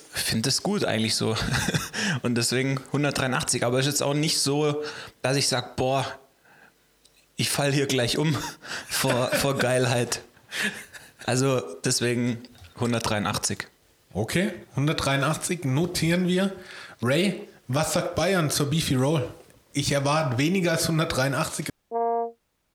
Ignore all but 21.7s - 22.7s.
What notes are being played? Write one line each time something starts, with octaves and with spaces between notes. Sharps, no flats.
A#3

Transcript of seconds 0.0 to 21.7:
find das gut eigentlich so. Und deswegen 183, aber es ist jetzt auch nicht so, dass ich sage, boah, ich fall hier gleich um vor, vor Geilheit. Also deswegen 183. Okay, 183 notieren wir. Ray, was sagt Bayern zur Beefy Roll? Ich erwarte weniger als 183